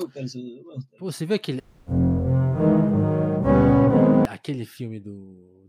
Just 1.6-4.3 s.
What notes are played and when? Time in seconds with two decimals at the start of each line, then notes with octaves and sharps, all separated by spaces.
1.89 F1 F2
2.24 C3
2.59 D#3 E3 G#3
2.96 G#2 D#3 F#3
3.43 C#2 A#2 G3 B3 C#4
3.90 D#3 F#3 G#3 B3 C4